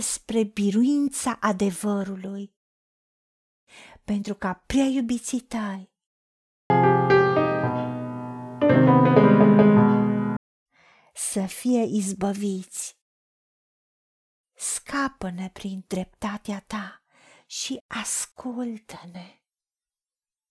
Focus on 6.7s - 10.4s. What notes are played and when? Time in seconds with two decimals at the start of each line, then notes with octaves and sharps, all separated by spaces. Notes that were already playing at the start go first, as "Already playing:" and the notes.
Already playing: C3 F3 G#4
6.83 G4
7.10 G4
7.36 D#4
7.63 B2
8.61 D4
8.69 C3 D#3 C4
8.87 B3
9.05 B3
9.16 G#3
9.23 G3
9.40 G#3
9.59 G#3
9.76 B2